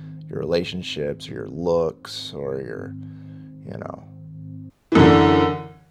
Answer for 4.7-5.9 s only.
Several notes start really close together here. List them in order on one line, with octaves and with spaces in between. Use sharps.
E3 F#2 D3